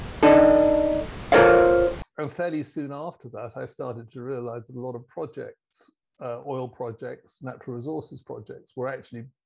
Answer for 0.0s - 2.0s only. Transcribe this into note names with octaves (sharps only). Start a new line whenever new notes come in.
D4 D#4 A4
F4 A4 A#4 C5 C#5 F5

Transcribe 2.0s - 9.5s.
and fairly soon after that, I started to realize that a lot of projects, uh, oil projects, natural resources projects, were actually